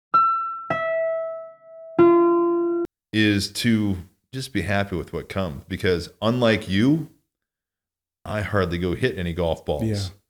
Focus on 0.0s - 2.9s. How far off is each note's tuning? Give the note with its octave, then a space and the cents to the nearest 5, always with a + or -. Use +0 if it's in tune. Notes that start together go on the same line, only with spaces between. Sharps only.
E6 +30
E5 -15
F4 -30